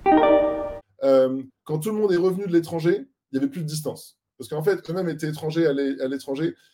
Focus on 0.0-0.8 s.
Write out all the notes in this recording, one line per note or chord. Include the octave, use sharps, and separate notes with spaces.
G4
D#4
A#4
D5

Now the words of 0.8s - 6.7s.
Euh, quand tout le monde est revenu de l'étranger, il n'y avait plus de distance. Parce qu'en fait, eux-mêmes étaient étrangers à l'étranger